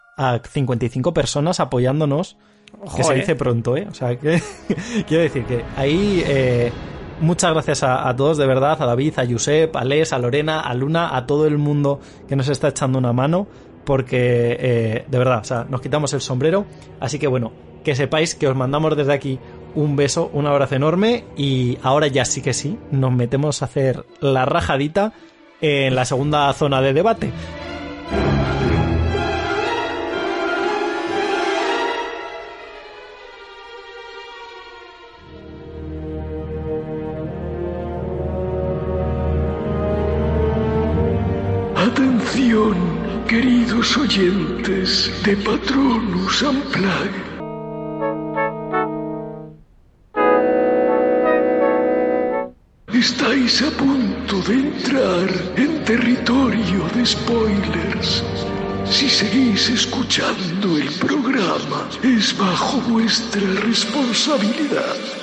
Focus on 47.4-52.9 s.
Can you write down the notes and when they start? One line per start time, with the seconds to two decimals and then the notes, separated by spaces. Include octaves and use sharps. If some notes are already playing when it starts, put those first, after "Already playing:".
Already playing: D#3 A3 D#4
48.00 A4 C#5
48.36 A4 C#5
48.71 F#4 A4
50.15 A2 F#3 B3 D#4 G#4 B4
50.88 A4 C#5
51.23 B4 D#5
51.59 A4 C#5
52.32 A4 C#5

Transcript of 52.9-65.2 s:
Estáis a punto de entrar en territorio de spoilers. Si seguís escuchando el programa, es bajo vuestra responsabilidad.